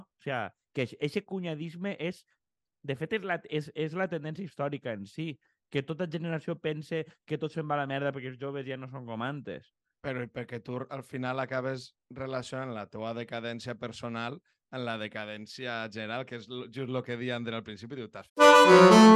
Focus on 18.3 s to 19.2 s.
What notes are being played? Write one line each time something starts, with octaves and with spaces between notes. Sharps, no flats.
D4 B4
B4
F3 F#3
A3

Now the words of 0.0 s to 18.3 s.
O sigui, que aquest cunyadisme és, de fet, és la, és, és la tendència històrica en si, que tota generació pense que tot se'n va a la merda perquè els joves ja no són com antes. Però perquè tu al final acabes relacionant la teva decadència personal en la decadència general, que és just el que deia Ander al principi, diu, t'has